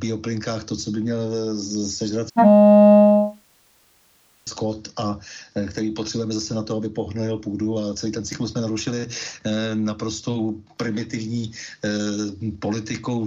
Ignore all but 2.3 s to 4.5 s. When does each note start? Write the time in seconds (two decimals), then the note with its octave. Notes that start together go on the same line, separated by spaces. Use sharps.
2.37 A#3
2.43 G#3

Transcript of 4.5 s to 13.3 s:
skot a eh, který potřebujeme zase na to, aby pohnojil půdu a celý ten cyklus jsme narušili naprostou primitivní politikou